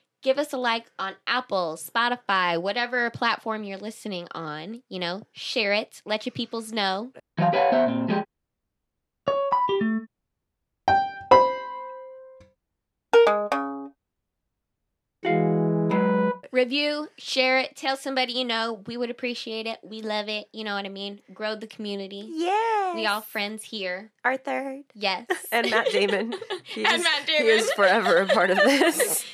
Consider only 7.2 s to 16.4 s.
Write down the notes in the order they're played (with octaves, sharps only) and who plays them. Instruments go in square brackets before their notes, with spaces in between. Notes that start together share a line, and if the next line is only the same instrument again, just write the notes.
[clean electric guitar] E3 F#3 F5
G4 B4 C#5 D#5 F5 F#5
B3 C5 E5 F#5
A#2 C4
F3 G#3 G4
C#5
B5
G4
A3
[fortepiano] G5
C5 B5
[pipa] A#4
G#3
C#3
[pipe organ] E3 G#3 [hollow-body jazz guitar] F#4 F5
[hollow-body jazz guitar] F#3 G#3 [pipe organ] B4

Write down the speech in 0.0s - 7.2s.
give us a like on Apple, Spotify, whatever platform you're listening on. You know, share it, let your peoples know.